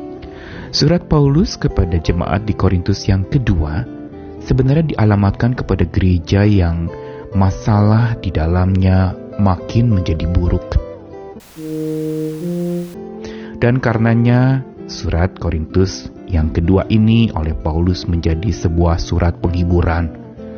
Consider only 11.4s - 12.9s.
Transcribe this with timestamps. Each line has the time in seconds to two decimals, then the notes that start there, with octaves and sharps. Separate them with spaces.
11.57 D#3
12.41 F3